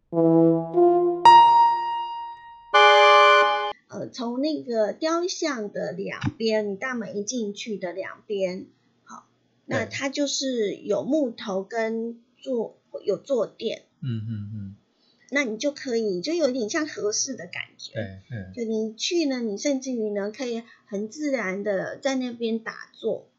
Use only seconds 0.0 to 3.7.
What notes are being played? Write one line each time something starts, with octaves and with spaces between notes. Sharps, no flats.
E3
F4
A#5
G#4 D5 C6 D6 F#6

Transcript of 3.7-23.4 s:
呃，从那个雕像的两边，你大门一进去的两边，好，那它就是有木头跟坐有坐垫，嗯嗯嗯，那你就可以就有点像合适的感觉。对，嗯就你去呢，你甚至于呢，可以很自然的在那边打坐。